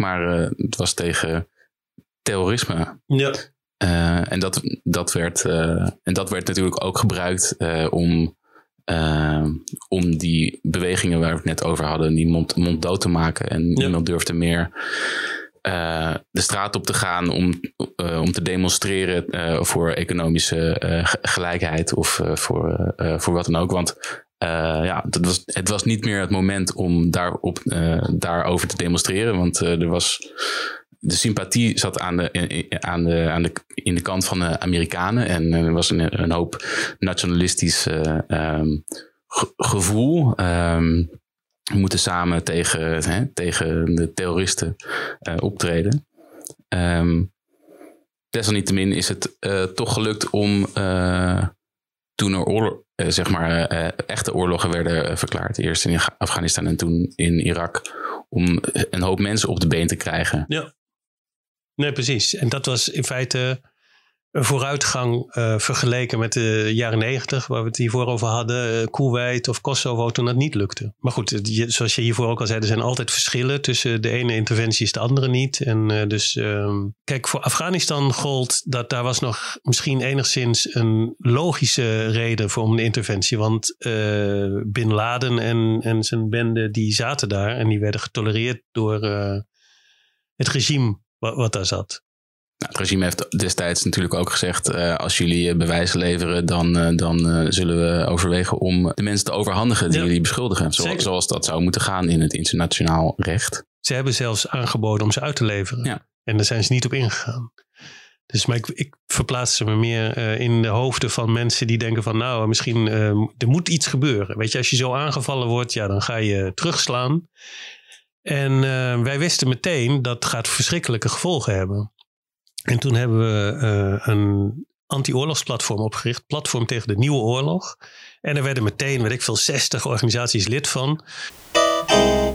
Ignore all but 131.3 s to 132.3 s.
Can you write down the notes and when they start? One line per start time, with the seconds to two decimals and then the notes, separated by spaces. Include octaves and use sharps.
131.55 E4 B4 D5 D#5
131.89 C2 G#3 D#4 E4 G5 A5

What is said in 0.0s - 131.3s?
Maar het was tegen terrorisme. Ja. En dat, dat, werd, en dat werd natuurlijk ook gebruikt om, om die bewegingen waar we het net over hadden, die mond, mond dood te maken. En ja. niemand durfde meer de straat op te gaan om, om te demonstreren voor economische gelijkheid of voor, voor wat dan ook. Want ja, het was, het was niet meer het moment om daarop, daarover te demonstreren. Want er was, de sympathie zat aan de, aan de, aan de, in de kant van de Amerikanen. En er was een, een hoop nationalistisch um, gevoel. Um, we moeten samen tegen, hè, tegen de terroristen uh, optreden. Um, desalniettemin is het toch gelukt om toen er zeg maar, echte oorlogen werden verklaard. Eerst in Afghanistan en toen in Irak. Om een hoop mensen op de been te krijgen. Ja, nee, precies. En dat was in feite een vooruitgang uh, vergeleken met de jaren negentig, waar we het hiervoor over hadden, uh, of Kosovo, toen dat niet lukte. Maar goed, zoals je hiervoor ook al zei, er zijn altijd verschillen tussen de ene interventie is de andere niet. En uh, dus, um, kijk, voor Afghanistan gold dat daar was nog misschien enigszins een logische reden voor om de interventie. Want Bin Laden en, en zijn bende, die zaten daar en die werden getolereerd door het regime wat, wat daar zat. Nou, het regime heeft destijds natuurlijk ook gezegd: uh, als jullie eh, bewijzen leveren, dan, uh, dan uh, zullen we overwegen om de mensen te overhandigen die ja. jullie beschuldigen. Zo, zoals dat zou moeten gaan in het internationaal recht. Ze hebben zelfs aangeboden om ze uit te leveren. Ja. En daar zijn ze niet op ingegaan. Dus maar ik, ik verplaats ze me meer in de hoofden van mensen die denken van nou, misschien er moet iets gebeuren. Weet je, als je zo aangevallen wordt, ja, dan ga je terugslaan. En wij wisten meteen dat gaat verschrikkelijke gevolgen hebben. En toen hebben we uh, een anti-oorlogsplatform opgericht. Platform tegen de nieuwe oorlog. En er werden meteen, weet ik veel, 60 organisaties lid van.